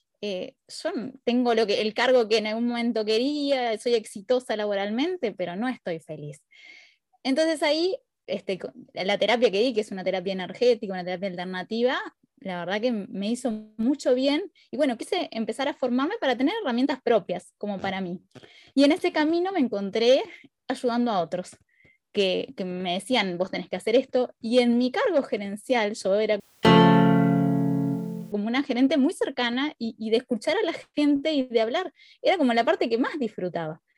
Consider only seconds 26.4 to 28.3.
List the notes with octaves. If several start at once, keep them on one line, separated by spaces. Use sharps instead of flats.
C#3 F3 A3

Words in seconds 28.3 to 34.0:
como una gerente muy cercana y, de escuchar a la gente y de hablar, era como la parte que más disfrutaba.